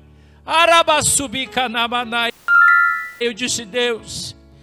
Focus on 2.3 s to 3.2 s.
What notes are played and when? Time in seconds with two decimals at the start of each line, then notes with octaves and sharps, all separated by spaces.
2.48 F6
2.55 E6
2.61 A6
2.68 B6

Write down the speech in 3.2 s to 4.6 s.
Eu disse, Deus,